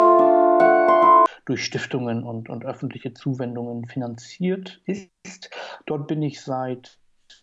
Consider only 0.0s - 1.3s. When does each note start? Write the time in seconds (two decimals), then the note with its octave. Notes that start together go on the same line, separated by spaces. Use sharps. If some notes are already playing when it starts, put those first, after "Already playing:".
Already playing: A3 F4 F5
0.19 D4
0.60 A3 F#5
0.88 C6
1.02 E4